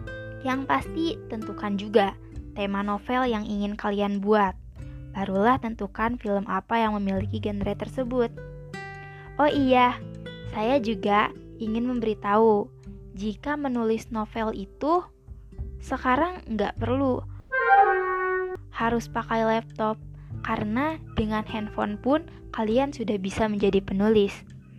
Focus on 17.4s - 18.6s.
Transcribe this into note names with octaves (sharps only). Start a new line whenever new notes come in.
C5
A#4
G5
G#4
F#4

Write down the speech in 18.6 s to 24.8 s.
harus pakai laptop karena dengan handphone pun kalian sudah bisa menjadi penulis.